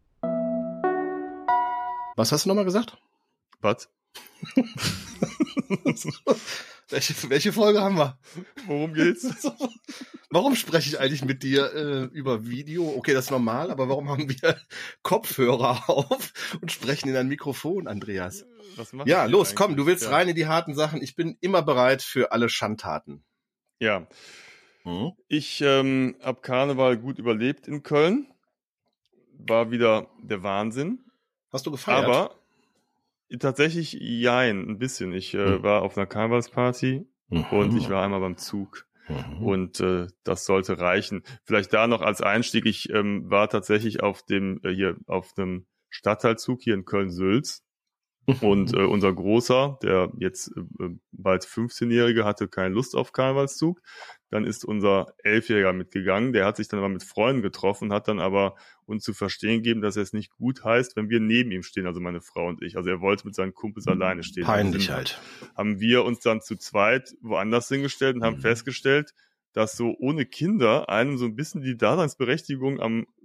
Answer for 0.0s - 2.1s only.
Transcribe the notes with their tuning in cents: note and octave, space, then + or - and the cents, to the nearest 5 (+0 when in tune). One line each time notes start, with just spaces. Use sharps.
F3 +0 B3 -30 E5 +0
D4 +0 F#4 +0
F#5 -35 B5 -25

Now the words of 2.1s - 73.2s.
Was hast du nochmal gesagt? Was? welche, welche Folge haben wir? Worum geht's? Warum spreche ich eigentlich mit dir äh, über Video? Okay, das ist normal, aber warum haben wir Kopfhörer auf und sprechen in ein Mikrofon, Andreas? Was Ja, los, komm, du willst ja. rein in die harten Sachen. Ich bin immer bereit für alle Schandtaten. Ja, Mhm. ich ähm, habe Karneval gut überlebt in Köln. War wieder der Wahnsinn. Hast du gefeiert? Aber tatsächlich jein, ein bisschen. Ich äh, Mhm. war auf einer Karnevalsparty Mhm. und ich war einmal beim Zug. Mhm. Und äh, das sollte reichen. Vielleicht da noch als Einstieg, ich ähm, war tatsächlich auf dem äh, hier auf einem Stadtteilzug hier in Köln-Sülz. Und äh, unser Großer, der jetzt äh, bald 15-Jährige, hatte keine Lust auf Karnevalszug. Dann ist unser Elfjähriger mitgegangen. Der hat sich dann aber mit Freunden getroffen, hat dann aber uns zu verstehen gegeben, dass er es nicht gut heißt, wenn wir neben ihm stehen, also meine Frau und ich. Also er wollte mit seinen Kumpels alleine stehen. Peinlich halt. Haben wir uns dann zu zweit woanders hingestellt und haben Mhm. festgestellt, dass so ohne Kinder einem so ein bisschen die Daseinsberechtigung am